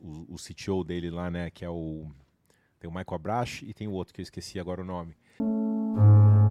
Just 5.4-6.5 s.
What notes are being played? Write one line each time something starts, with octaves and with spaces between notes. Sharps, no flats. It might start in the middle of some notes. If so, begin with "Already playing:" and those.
Already playing: A3 C#4
G#2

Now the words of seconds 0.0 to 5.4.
o CTO dele lá, né? Que é o... Tem o Michael Abrash e tem o outro que eu esqueci agora o nome.